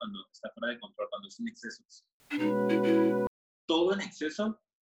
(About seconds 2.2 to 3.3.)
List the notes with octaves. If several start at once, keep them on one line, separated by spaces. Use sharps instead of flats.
D4
B2 G#3 C#4 D#4 F#4 B4
E4
E4